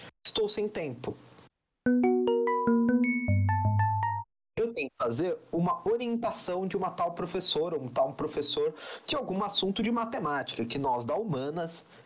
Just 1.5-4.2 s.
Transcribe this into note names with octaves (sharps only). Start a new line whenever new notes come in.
B3
F#4
A#4
B5
A#3
B3
C#7
G2
A5
G#2
A5
A#5